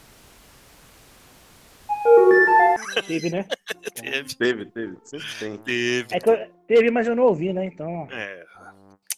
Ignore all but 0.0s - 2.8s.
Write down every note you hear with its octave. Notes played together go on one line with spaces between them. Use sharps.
G#5
A#4
F#4
A6
A5
F5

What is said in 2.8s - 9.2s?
Teve, né? Teve, Teve, teve. Sempre tem. teve. É que eu, teve, mas eu não ouvi, né? Então. É.